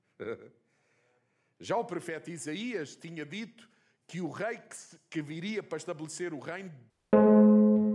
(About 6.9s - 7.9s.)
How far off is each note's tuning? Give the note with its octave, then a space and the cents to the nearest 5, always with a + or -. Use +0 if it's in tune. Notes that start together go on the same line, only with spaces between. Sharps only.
G#3 +40 C5 +0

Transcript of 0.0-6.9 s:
Já o profeta Isaías tinha dito que o rei que, viria para estabelecer o reino